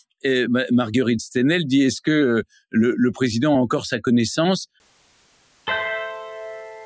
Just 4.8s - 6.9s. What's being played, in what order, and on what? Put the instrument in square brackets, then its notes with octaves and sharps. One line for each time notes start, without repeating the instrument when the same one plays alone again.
[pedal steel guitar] A4 C5 E5 G6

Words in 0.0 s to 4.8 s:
Et Marguerite Stenel dit est-ce que euh, le, le, président a encore sa connaissance?